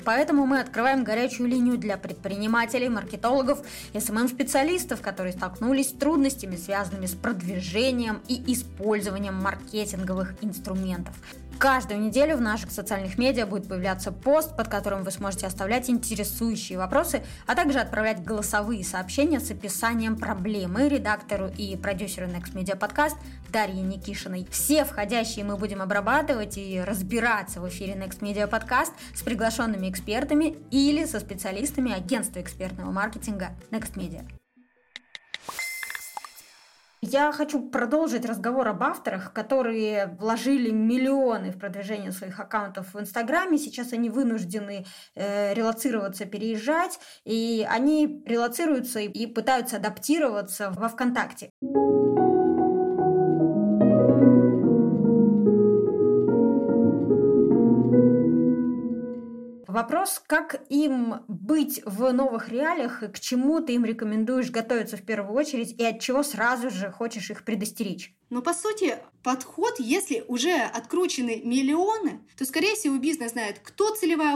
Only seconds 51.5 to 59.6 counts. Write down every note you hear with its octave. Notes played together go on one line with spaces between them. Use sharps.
C#4
G#4 G#5
B1
E2 F#4 F#5
E2
F#4 F#5
F#3
D#3 F#4 F#5
E2
D#4 D#5
G#3
B2 D#5
C#5
B4
B1 C#4 C#5
B3 B4
F#3
D#3 A#3 A#4
G#2
A#3 A#4
G#3
A#2 G#4
F#3
G#4
B1
A#3 C#4 A#4
C#4
A#3 A#4
A#1
C#2 G#4
C#2
A#3 A#4
B2
D#3 B3 B4
E2
B3
A#3